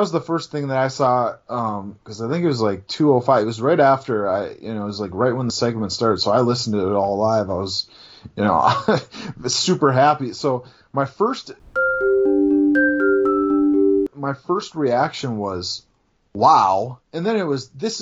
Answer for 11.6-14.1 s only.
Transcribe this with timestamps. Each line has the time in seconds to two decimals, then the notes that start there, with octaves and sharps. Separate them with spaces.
11.76 C5 F6
12.01 G4
12.25 D4
12.51 D4
12.75 C5 G6
13.00 G4 F6
13.25 D4 E6
13.50 D4
13.74 G4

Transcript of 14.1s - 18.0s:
my first reaction was, wow, and then it was this